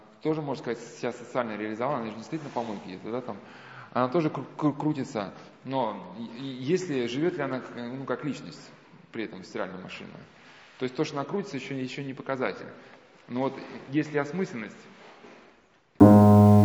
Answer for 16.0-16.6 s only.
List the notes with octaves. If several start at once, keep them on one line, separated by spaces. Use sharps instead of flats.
G#2